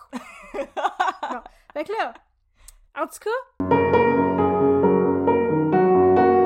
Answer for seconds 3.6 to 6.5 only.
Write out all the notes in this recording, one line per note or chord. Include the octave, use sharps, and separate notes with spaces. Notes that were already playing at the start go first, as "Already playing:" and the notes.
Already playing: F#2
C#3 A#4
A#3 A#4
F#2
F#2 G#4
C#3
F#3 A#4
F#2
A#3 A#4
D#3
F#3 F#4
F#2
A#3 F#4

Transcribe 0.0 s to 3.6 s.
bon. Fait que là, en tout cas,